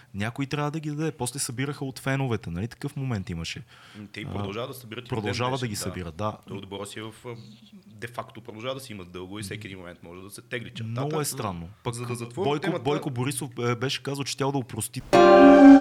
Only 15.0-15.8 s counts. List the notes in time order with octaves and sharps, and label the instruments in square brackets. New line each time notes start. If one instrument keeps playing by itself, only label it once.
[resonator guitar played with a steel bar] G3 F4 [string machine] C#4 G5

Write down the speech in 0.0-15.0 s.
някой трябва да ги даде. После събираха от феновете, нали? Такъв момент имаше. Те и продължават да събират. и продължава до ден да ги днешен, събират, да. Той отбора си е в... Де-факто продължава да си имат дълго и всеки един момент може да се тегли чертата. Много е странно. Пък за да затворим Бойко, темата- Бойко Борисов е, беше казал, че тял да упрости